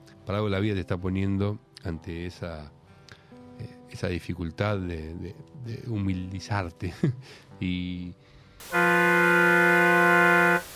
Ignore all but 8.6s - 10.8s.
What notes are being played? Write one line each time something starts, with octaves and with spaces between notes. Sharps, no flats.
F3 F4 B4